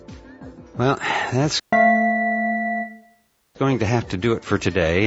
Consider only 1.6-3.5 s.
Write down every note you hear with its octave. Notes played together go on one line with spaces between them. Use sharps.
A3 F5 B6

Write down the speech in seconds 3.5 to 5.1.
going to have to do it for today,